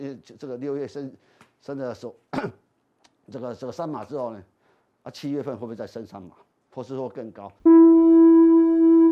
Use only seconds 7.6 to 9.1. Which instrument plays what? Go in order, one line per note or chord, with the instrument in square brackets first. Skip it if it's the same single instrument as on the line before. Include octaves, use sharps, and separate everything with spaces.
[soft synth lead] E4